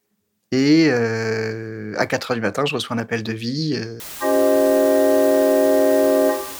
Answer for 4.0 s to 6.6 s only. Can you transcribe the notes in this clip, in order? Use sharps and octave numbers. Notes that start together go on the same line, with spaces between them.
C#4 F4 G4 C5 D#5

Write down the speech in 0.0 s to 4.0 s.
Et à 4 h du matin, je reçois un appel de vie.